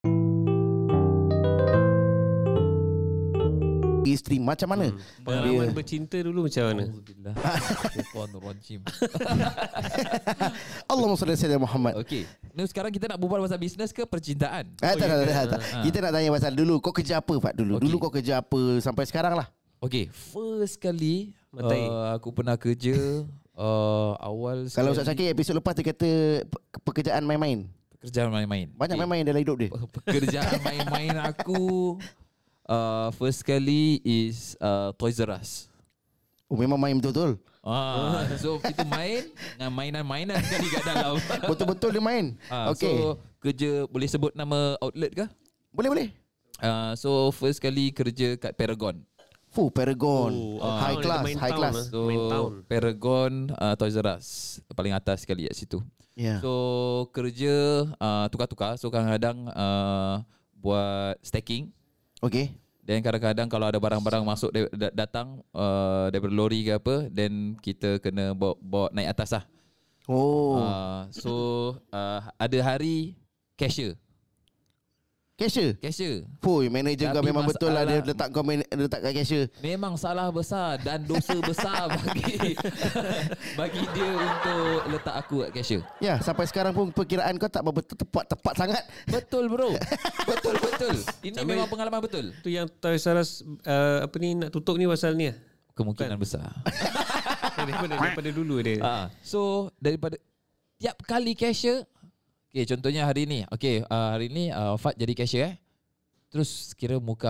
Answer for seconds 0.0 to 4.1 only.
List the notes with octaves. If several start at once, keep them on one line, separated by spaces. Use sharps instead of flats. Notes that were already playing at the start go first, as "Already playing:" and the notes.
A2 E3 E4
G4
F#2 D#3 G4
D#5
B4
C5
D#5
A2 E3 C5
G4
F#2 D#3 A4
G4
E2 D#3 A4
G4
F#4